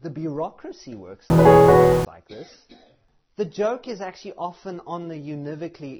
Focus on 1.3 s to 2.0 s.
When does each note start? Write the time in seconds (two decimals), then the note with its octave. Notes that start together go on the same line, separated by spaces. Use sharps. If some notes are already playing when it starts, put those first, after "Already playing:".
Already playing: E1 E2 B2
1.39 B4
1.45 G#4 C#5
1.68 F#4 B4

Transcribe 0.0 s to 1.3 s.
The bureaucracy works